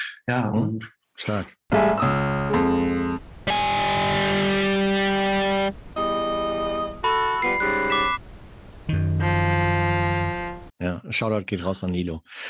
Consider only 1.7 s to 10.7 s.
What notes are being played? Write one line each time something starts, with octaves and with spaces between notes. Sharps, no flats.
A1 G3 G#3 E5 G#5
C#2 D#6 E6
F2 G#3
G3 G#5
E2 G3 D#5
F#4 A4 B5
F3 G3 B3 C7
G#2 C#3 G3 F#6
D6 B6 E7
F#2 D#3
F3